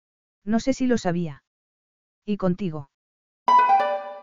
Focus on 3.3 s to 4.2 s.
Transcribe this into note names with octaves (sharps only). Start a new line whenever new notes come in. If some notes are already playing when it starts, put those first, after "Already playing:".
B5
B4
G5
D5